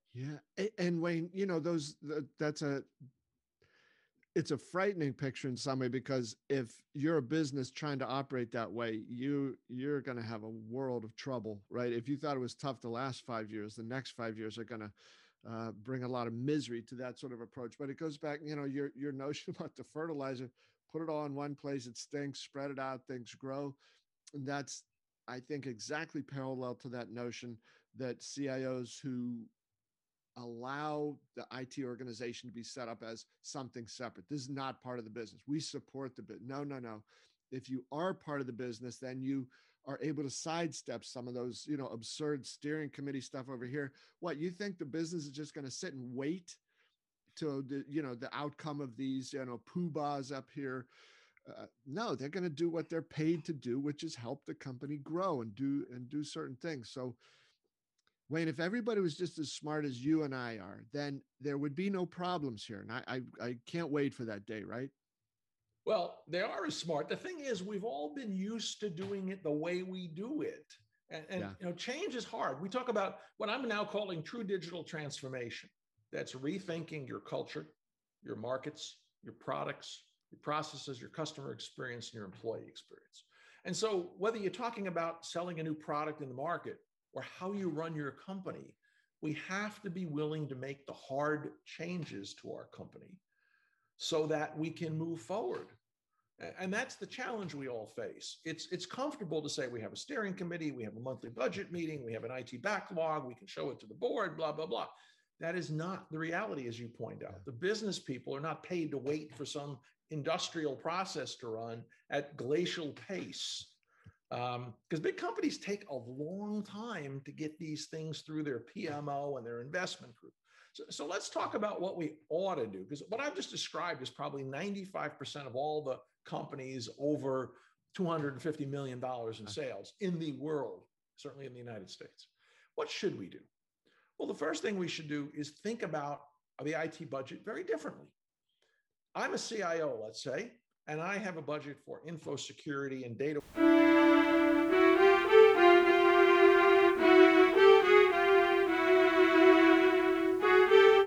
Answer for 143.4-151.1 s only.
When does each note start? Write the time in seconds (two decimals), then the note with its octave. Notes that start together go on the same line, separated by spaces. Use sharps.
143.57 D4 E4
144.72 E4 F#4
145.00 F4 G4
145.28 G4 A4
145.57 F4 G4
145.86 F4 G4
146.99 E4 F#4
147.56 G4 A4
147.85 F#4 G#4
148.14 F4 G4
148.71 E4 F#4
150.41 F#4 G#4
150.70 G4 A4